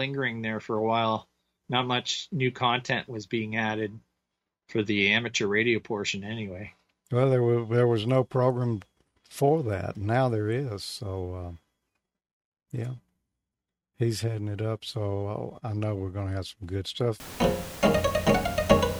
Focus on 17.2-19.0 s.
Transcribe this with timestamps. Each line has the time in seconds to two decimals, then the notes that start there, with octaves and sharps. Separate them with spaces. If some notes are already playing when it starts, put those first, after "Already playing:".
17.40 C#3 F3 B3
17.83 D#3 G#3 C#4 F5
17.95 D#5
18.04 C#5
18.15 D#5
18.27 D#3 G#3 C#4
18.35 F#5
18.46 F5
18.58 D#5
18.70 D#3 G#3 C#4 C#5
18.83 B4